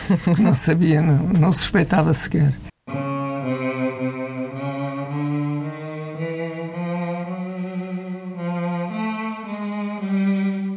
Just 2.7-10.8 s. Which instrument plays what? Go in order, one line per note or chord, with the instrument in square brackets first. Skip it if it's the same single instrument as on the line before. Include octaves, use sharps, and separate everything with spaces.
[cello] C#3
C3
C3
C#3
D3
D#3
E3
F3
F#3
F3
A3
G#3
G3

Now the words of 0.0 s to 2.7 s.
Não sabia, não, não suspeitava sequer